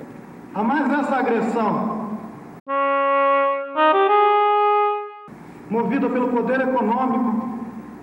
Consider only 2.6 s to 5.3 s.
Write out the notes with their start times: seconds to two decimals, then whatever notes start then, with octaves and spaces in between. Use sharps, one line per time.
2.69 C#4
3.77 D#4
3.93 G4
4.09 G#4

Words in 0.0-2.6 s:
a mais essa agressão,